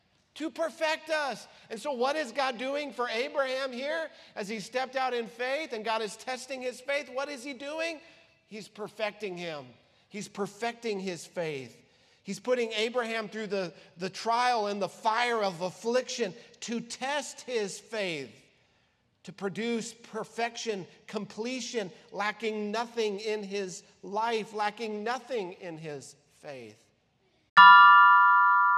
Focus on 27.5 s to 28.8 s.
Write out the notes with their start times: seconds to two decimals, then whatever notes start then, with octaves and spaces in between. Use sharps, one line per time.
27.57 B5 D6 F6 A6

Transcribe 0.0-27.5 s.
To perfect us. And so, what is God doing for Abraham here as he stepped out in faith and God is testing his faith? What is he doing? He's perfecting him, he's perfecting his faith. He's putting Abraham through the, the trial and the fire of affliction to test his faith to produce perfection, completion, lacking nothing in his life, lacking nothing in his faith.